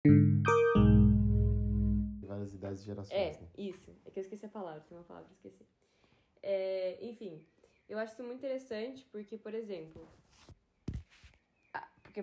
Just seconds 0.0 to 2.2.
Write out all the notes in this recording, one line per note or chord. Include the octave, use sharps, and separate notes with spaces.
G#2 D3
A#4 D6 D#6 G6
B1 G#2 G#3